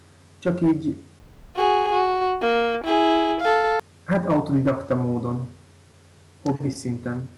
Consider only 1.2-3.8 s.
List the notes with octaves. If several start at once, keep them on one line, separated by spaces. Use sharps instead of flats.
F#4 G#4
F#4
A#3
E4 G#4
A4 F5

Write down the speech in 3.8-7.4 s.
hát autodidakta módon, hobbi szinten.